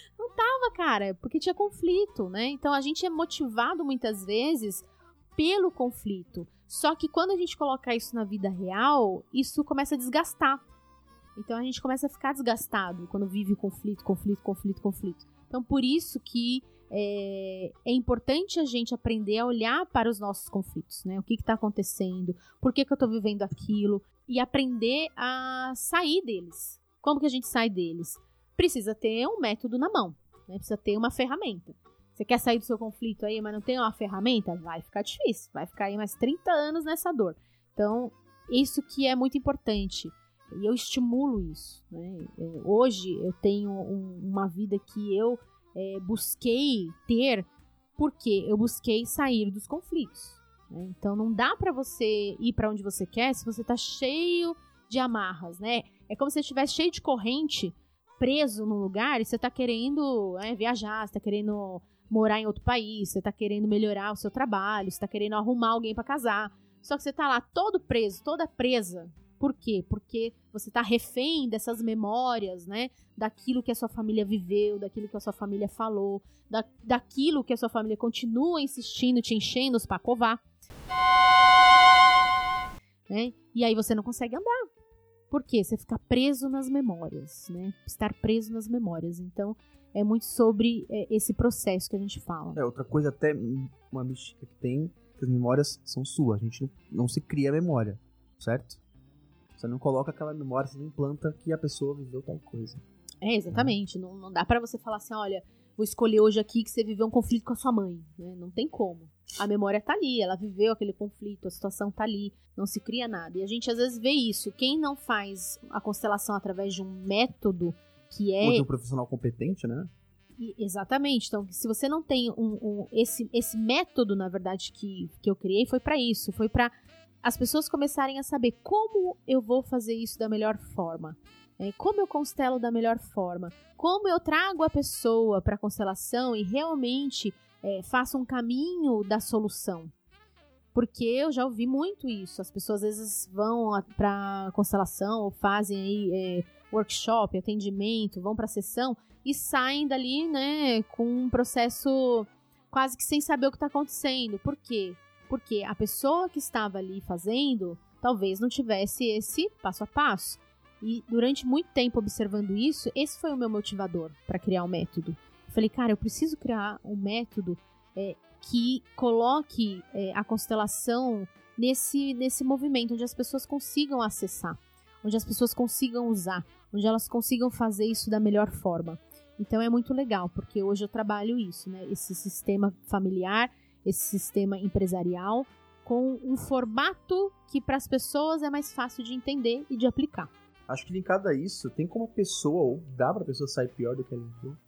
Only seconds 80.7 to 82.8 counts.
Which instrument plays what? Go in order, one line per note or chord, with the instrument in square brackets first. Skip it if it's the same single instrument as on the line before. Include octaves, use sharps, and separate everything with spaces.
[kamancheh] F#5 C6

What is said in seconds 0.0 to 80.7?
Tava, cara, porque tinha conflito, né? Então a gente é motivado muitas vezes pelo conflito. Só que quando a gente coloca isso na vida real, isso começa a desgastar. Então a gente começa a ficar desgastado quando vive o conflito, conflito, conflito, conflito. Então por isso que é, é importante a gente aprender a olhar para os nossos conflitos, né? O que está acontecendo, por que, que eu estou vivendo aquilo, e aprender a sair deles. Como que a gente sai deles? Precisa ter um método na mão, né? Precisa ter uma ferramenta. Você quer sair do seu conflito aí, mas não tem uma ferramenta? Vai ficar difícil. Vai ficar aí mais 30 anos nessa dor. Então, isso que é muito importante. E eu estimulo isso. Né? É, Hoje eu tenho um- uma vida que eu é, busquei ter porque eu busquei sair dos conflitos. né? Então não dá pra você ir pra onde você quer se você tá cheio de amarras, né? É como se você estivesse cheio de corrente, preso num lugar e você tá querendo né, viajar, você tá querendo morar em outro país, você tá querendo melhorar o seu trabalho, você tá querendo arrumar alguém pra casar. Só que você tá lá todo preso, toda presa. Por quê? Porque você tá refém dessas memórias, né? Daquilo que a sua família viveu, daquilo que a sua família falou, da, daquilo que a sua família continua insistindo, te enchendo os pacovar,